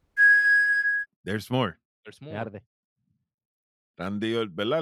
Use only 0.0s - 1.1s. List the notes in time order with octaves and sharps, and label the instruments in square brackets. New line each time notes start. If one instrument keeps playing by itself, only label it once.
[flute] G#6